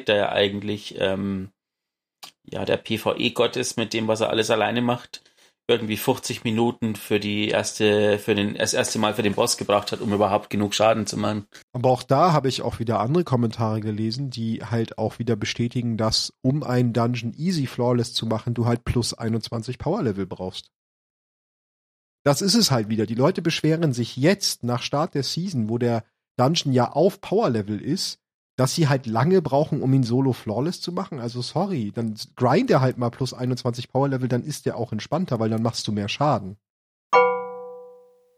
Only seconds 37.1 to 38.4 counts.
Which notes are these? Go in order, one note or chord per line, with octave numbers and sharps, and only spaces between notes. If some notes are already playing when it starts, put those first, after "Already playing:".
B4 F#5 G5 B5 D6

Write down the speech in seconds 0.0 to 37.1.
der ja eigentlich ähm, ja der PvE-Gott ist mit dem, was er alles alleine macht, irgendwie 50 Minuten für die erste, für den, das erste Mal für den Boss gebraucht hat, um überhaupt genug Schaden zu machen. Aber auch da habe ich auch wieder andere Kommentare gelesen, die halt auch wieder bestätigen, dass um einen Dungeon easy flawless zu machen, du halt plus 21 Power Level brauchst. Das ist es halt wieder. Die Leute beschweren sich jetzt nach Start der Season, wo der Dungeon ja auf Power Level ist, dass sie halt lange brauchen, um ihn solo flawless zu machen. Also sorry, dann grind er halt mal plus 21 Power Level, dann ist der auch entspannter, weil dann machst du mehr Schaden.